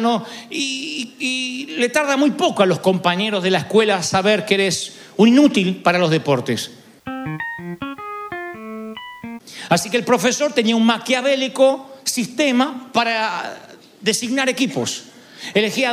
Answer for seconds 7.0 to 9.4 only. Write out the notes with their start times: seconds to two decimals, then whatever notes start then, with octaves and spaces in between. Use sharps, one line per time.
7.07 C4
7.26 D#3
7.40 A#5
7.59 F3
7.82 C#4
7.98 G#4
8.32 F4
8.54 A3
8.97 B5
9.24 A#3